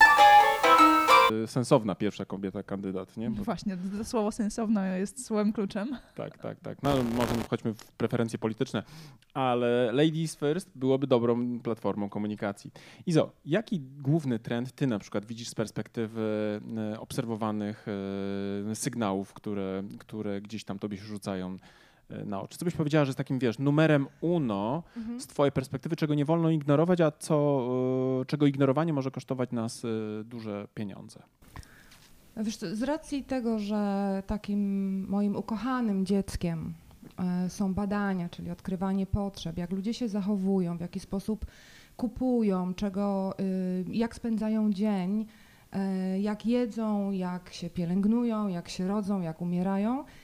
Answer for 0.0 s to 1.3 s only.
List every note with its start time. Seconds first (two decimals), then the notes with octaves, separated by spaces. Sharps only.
0.01 A5 D6
0.17 G#4 D5 G#5
0.40 A4 C#5
0.63 B3 C4 E4 E5
0.78 D#4 E6
1.08 A#3 C5 B5 D6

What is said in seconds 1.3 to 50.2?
y, sensowna pierwsza kobieta kandydat, nie? Bo, Właśnie, to słowo sensowne jest słowem kluczem. tak, tak, tak. No może wchodźmy w preferencje polityczne, ale Ladies First byłoby dobrą platformą komunikacji. Izo, jaki główny trend ty na przykład widzisz z perspektywy y, obserwowanych y, sygnałów, które, które gdzieś tam tobie się rzucają na oczy? Co byś powiedziała, że jest takim, wiesz, numerem uno z twojej perspektywy, czego nie wolno ignorować, a co, y, czego ignorowanie może kosztować nas y, duże pieniądze? Wiesz, co, z racji tego, że takim moim ukochanym dzieckiem e, są badania, czyli odkrywanie potrzeb, jak ludzie się zachowują, w jaki sposób kupują, czego, y, jak spędzają dzień, e, jak jedzą, jak się pielęgnują, jak się rodzą, jak umierają,